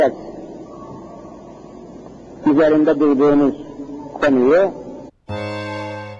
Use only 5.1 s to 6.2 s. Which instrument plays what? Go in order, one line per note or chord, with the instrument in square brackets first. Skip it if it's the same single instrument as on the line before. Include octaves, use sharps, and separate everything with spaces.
[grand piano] G#2 [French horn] D#4 [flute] C5 [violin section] C#5 A5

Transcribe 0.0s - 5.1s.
ders üzerinde duyduğumuz konuyu